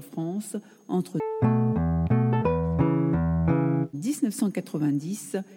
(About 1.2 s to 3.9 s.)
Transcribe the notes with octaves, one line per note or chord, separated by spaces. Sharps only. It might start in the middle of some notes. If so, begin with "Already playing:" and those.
Already playing: A4
B2 A3
E2
B2 A3
A4
E2 B4
C#3 E3
E2
C#3 E3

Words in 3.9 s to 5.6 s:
1990